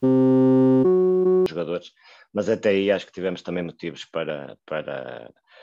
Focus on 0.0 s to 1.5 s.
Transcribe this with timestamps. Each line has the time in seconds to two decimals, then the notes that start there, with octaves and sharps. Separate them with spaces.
0.03 C3
0.84 F#3
1.25 F#3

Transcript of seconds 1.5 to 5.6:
jogadores, mas até aí acho que tivemos também motivos para, para,